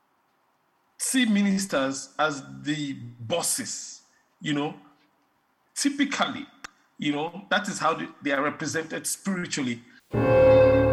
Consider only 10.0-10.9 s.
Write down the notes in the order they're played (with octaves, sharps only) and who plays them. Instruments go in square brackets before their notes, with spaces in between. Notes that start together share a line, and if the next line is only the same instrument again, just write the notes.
[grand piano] D1 [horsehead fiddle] C#4 C5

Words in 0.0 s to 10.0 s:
see ministers as the bosses, you know. Typically, you know, that is how they- are represented spiritually.